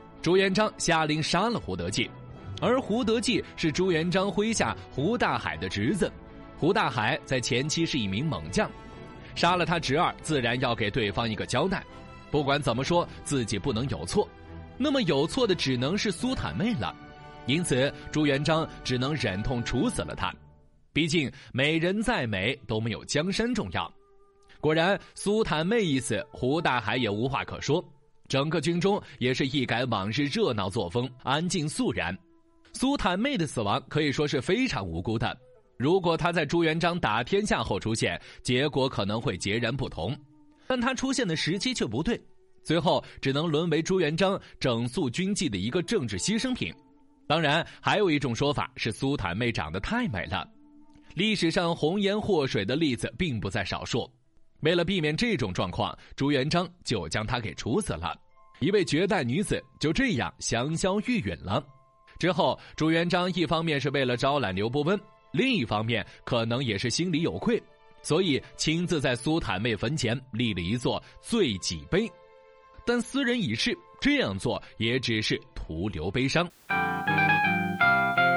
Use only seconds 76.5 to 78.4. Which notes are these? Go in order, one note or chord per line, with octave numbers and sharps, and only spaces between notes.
F2 D3 G3 G5
G2 D#3 G3 G#5
G5
G#5
G2 F3 G5
C2 C3 G3 F5
C3 F3 F5